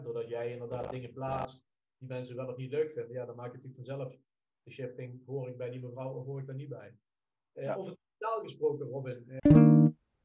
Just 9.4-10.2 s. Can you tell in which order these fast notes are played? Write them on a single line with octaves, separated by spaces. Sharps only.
D4 D#3 A#3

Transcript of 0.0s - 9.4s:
Doordat jij inderdaad dingen plaatst die mensen wel of niet leuk vinden, ja, dan maak je natuurlijk vanzelf de shifting, hoor ik bij die mevrouw of hoor ik daar niet bij. Uh, ja. Over digitaal gesproken, Robin.